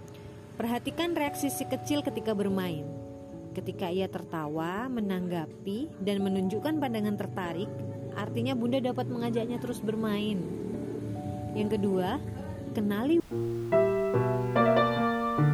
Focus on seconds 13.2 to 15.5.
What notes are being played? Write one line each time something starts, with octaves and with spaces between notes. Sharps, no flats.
A#2
G3 E5
B2
A#3 D5
E5
D5
A#3
D3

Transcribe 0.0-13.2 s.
perhatikan reaksi si kecil ketika bermain. Ketika ia tertawa, menanggapi, dan menunjukkan pandangan tertarik, artinya Bunda dapat mengajaknya terus bermain. Yang kedua, kenali